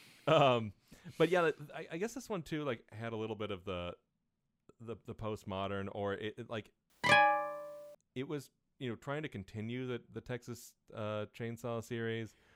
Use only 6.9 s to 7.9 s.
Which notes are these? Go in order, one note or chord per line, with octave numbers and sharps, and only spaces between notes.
D5 G#5 B5 C6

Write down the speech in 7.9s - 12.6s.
it was you know trying to continue the the Texas uh, Chainsaw series.